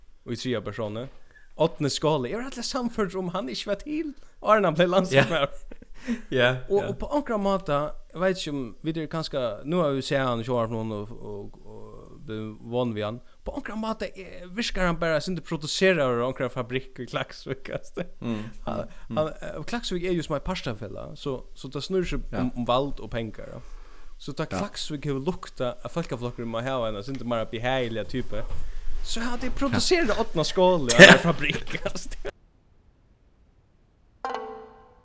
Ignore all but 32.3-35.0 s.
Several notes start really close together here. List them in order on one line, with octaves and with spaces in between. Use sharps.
C4 B3 A3